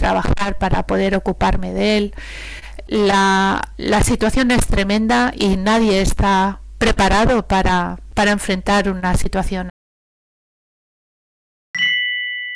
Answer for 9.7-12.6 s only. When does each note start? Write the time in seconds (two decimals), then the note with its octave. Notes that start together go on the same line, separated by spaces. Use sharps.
11.75 B6
11.79 F#7
11.82 C7